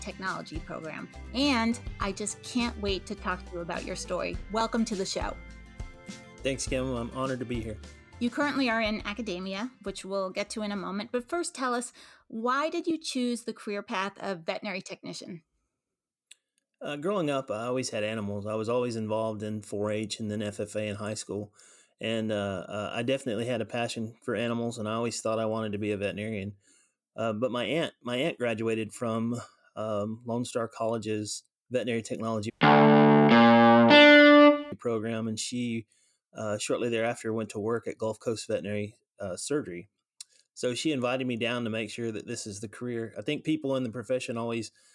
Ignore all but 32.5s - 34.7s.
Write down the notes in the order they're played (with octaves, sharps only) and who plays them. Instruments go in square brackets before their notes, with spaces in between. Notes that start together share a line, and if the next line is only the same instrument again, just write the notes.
[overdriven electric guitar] D2
A#2
D4